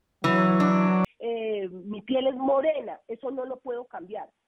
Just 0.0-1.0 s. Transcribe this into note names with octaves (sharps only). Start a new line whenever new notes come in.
E3 F#3
D4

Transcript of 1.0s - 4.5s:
eh, mi piel es morena, eso no lo puedo cambiar.